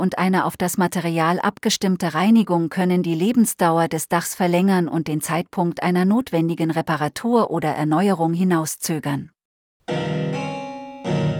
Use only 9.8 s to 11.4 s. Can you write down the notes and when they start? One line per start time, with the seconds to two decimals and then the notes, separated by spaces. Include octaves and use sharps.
9.88 G2 C3 D#3 F3
10.33 C4 C#4
11.05 F#2 A#2 D3 D#3